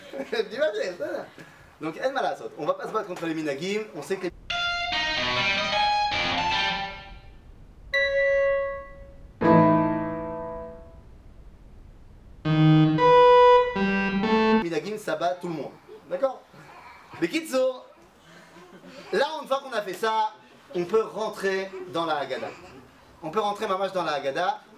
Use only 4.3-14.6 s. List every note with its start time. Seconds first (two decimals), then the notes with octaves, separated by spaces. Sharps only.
4.51 F5
4.93 D#4
5.17 B2
5.36 G3
5.58 D#5
5.73 G#5
6.12 F2
6.38 A5
6.52 G3
7.94 C#5 B6
9.41 A2 E3 D#4 E4
12.45 D#3
12.98 B4
13.76 G3
14.23 A3